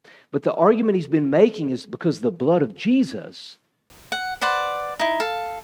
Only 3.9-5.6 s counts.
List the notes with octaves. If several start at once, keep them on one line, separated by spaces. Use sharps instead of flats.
F#5
B4 C5 D5 F#5
D#4 E4
A4 F5